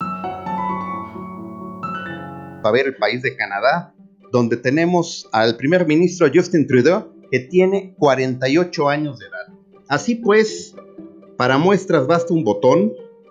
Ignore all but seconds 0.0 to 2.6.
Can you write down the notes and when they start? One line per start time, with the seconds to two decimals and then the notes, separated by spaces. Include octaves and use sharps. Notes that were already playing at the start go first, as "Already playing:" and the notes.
0.01 F#2 E6
0.24 F#3 F#5
0.46 F#2 A5
0.58 B5
0.69 F#3 C#6
0.81 C#6
0.92 A2
1.15 F#3
1.37 A2
1.60 F#3
1.83 F#2 E6
1.95 F#6
2.06 E3 A6
2.09 C#3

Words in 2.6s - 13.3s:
a ver el país de Canadá, donde tenemos al primer ministro Justin Trudeau, que tiene 48 años de edad. Así pues, para muestras basta un botón.